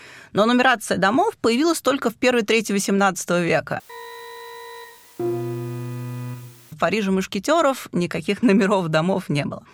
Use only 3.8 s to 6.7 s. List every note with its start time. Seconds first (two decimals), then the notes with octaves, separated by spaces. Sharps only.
3.89 A#4 B5
5.20 B2 F4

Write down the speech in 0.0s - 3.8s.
Но нумерация домов появилась только в первой трети XVIII века.